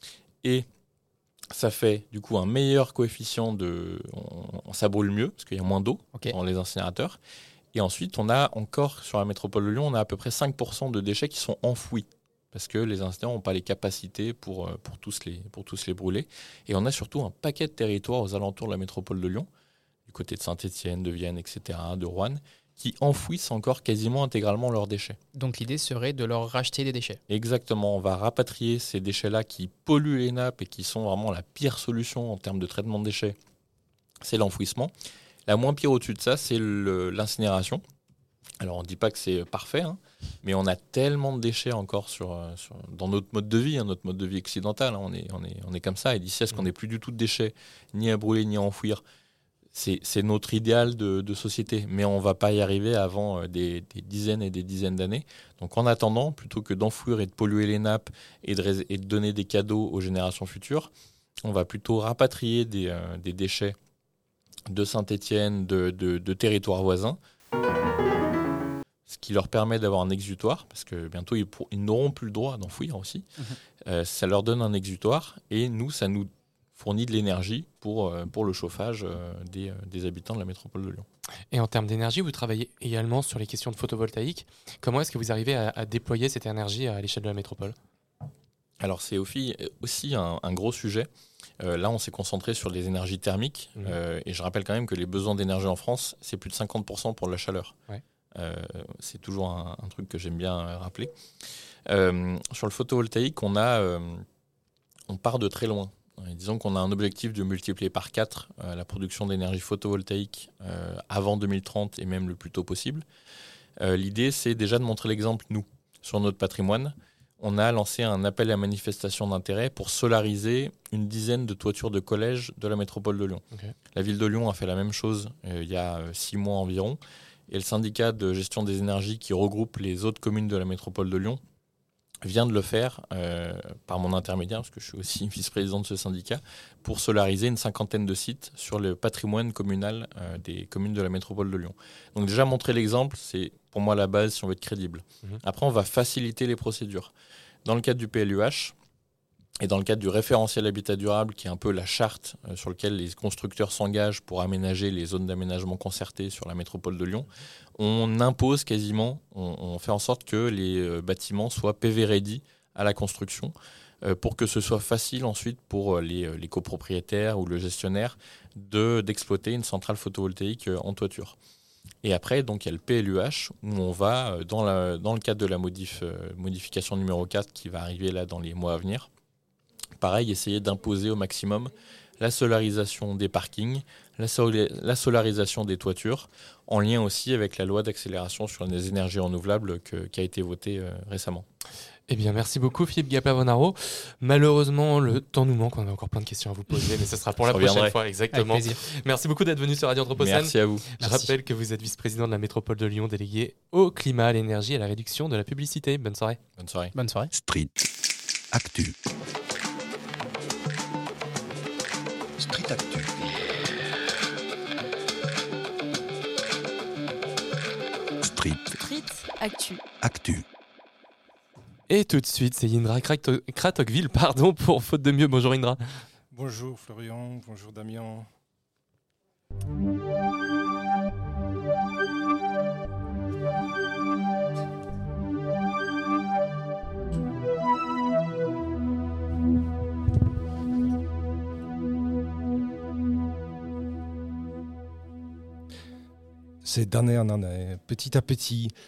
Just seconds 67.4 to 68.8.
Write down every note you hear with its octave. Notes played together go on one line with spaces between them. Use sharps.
B2 A#4
B4
E2
B4
E2 A#4
B2 G#4
G4
E2 G#4
D#4
E2 E4
C#3 E4
C#3